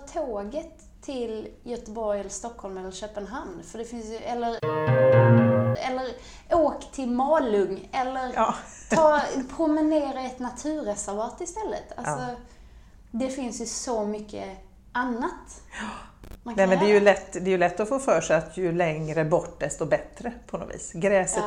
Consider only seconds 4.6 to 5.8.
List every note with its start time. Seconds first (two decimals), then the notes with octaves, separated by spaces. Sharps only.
4.63 D#3
4.87 C3
5.12 A#2
5.37 G#2